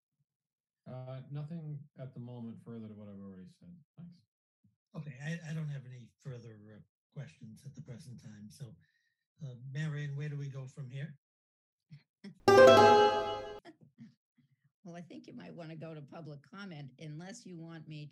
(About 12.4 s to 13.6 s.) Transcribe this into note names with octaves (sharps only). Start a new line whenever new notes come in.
G4
C5
E5
G#4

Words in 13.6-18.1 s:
Well, I think you might want to go to public comment unless you want me